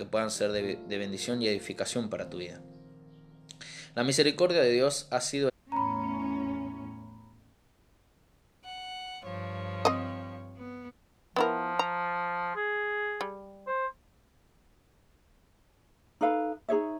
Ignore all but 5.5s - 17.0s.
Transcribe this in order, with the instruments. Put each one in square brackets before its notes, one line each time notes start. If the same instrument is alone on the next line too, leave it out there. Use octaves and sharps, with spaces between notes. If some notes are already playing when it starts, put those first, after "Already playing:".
[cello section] E2 A2 C#4 [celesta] A#5 B5
[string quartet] F#5
G2 F3 C#5
[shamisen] C4 D#5
[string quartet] B3
[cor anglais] F3 [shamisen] B3 E4 A#4
[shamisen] A#5
[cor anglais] G#4
[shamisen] G3
[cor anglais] C5
[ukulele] D#4 A4 B4 F5
D#4 G#4 C#5 E5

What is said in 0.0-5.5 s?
que puedan ser de bendición y edificación para tu vida. La misericordia de Dios ha sido